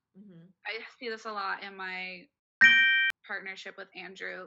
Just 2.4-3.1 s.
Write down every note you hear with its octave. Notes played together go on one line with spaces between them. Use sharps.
G6 A#6 D7 G7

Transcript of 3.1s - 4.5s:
partnership with Andrew.